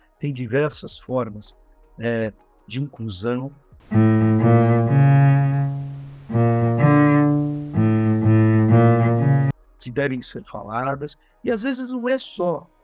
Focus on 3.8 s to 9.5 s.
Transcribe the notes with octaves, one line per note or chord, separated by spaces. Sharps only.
A2
A#2
C#3
A#2
D3
A2
A2
A#2
C#3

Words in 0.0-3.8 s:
tem diversas formas é, de inclusão